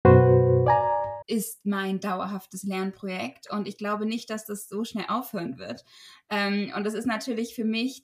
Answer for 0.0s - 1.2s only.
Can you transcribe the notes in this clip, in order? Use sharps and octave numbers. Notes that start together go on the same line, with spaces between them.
F#2 B2 F#4 B4 C5
D5 G#5 A#5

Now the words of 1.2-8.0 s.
ist mein dauerhaftes Lernprojekt und ich glaube nicht, dass das so schnell aufhören wird. Ähm, und das ist natürlich für mich